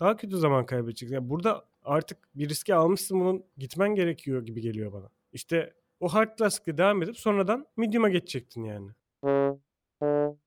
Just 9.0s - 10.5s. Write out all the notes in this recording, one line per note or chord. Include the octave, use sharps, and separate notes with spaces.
C#3
D3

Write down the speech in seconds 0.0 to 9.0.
Daha kötü zaman kaybedeceksin. Yani burada artık bir riske almışsın bunun gitmen gerekiyor gibi geliyor bana. İşte o hard lastikle devam edip sonradan medium'a geçecektin yani.